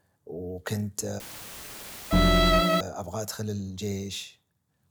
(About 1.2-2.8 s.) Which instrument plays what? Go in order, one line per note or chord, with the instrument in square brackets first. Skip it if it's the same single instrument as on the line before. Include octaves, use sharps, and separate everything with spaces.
[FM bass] F1 [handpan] F3 F#3 D4 [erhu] E5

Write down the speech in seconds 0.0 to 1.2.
وكنت